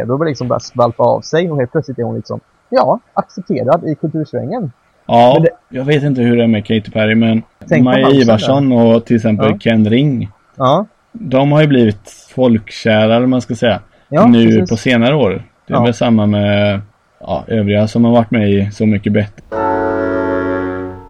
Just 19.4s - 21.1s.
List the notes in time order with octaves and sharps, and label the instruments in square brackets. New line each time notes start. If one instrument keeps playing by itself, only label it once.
[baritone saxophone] F#2 [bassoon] A2 [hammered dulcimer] A4 A#4 F#5